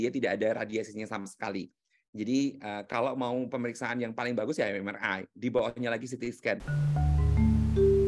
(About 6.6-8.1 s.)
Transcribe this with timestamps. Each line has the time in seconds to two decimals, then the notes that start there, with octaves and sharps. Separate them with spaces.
6.68 D3
6.96 D2
7.18 G#2
7.37 A3
7.76 G4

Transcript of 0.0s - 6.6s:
Dia tidak ada radiasinya sama sekali jadi uh, kalau mau pemeriksaan yang paling bagus ya MRI, di bawahnya lagi CT scan,